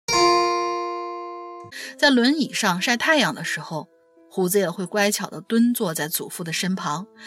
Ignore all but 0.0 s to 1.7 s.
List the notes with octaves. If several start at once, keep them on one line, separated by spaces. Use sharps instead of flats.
F4 A#4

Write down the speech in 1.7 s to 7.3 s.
在轮椅上晒太阳的时候。虎子也会乖巧地蹲坐在祖父的身旁，